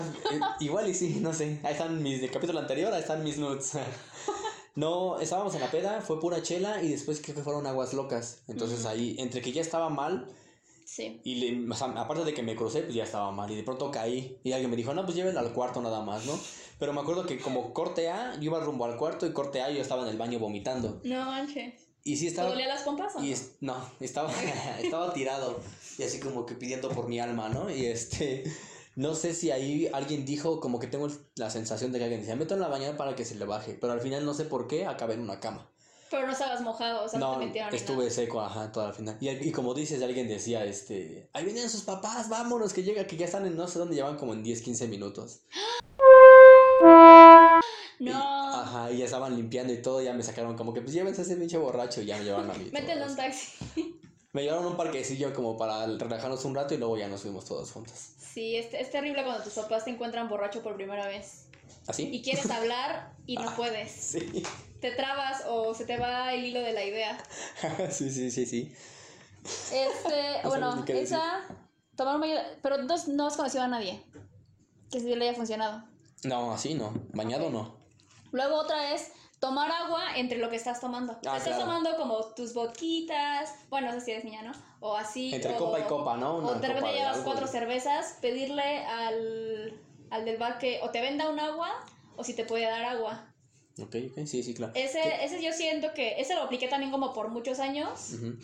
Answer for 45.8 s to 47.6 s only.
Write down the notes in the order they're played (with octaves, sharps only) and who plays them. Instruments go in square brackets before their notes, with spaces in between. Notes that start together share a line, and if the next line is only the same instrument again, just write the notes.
[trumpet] C5
E4